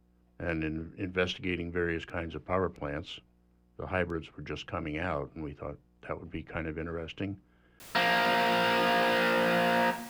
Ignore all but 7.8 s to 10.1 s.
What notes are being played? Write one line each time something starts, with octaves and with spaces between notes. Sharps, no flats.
F3 A#3